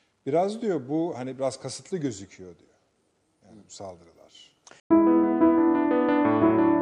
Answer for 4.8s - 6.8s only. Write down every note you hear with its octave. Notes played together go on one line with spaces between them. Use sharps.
G#3 E4
B3
B3
B3 E4
D4
D4
B3
D4
A2
F#3 E4
D4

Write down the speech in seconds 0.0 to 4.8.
Biraz diyor bu hani biraz kasıtlı gözüküyor diyor. Yani bu saldırılar.